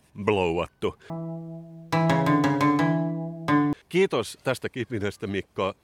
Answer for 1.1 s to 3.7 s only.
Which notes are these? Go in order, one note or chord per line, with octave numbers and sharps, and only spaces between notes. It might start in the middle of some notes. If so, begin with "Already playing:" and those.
Already playing: E3
E3
C#3
D3
C#3
D3
E3
D3